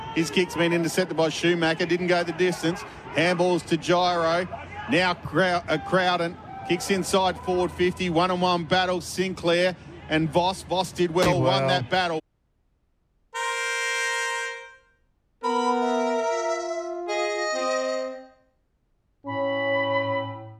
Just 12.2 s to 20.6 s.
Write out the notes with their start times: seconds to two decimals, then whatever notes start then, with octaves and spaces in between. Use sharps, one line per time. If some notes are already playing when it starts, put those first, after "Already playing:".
13.35 A#4 C5
15.43 B3 A#4 B5
15.81 E5
16.31 F4
17.08 G#4 D#5
17.54 C4
19.26 A2 C#4 B5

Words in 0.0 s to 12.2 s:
His kick's been intercepted by Schumacher. Didn't go the distance. Handballs to Giro. Now uh, Crowden kicks inside forward 50. One on one battle. Sinclair and Voss. Voss did well, Did won that battle.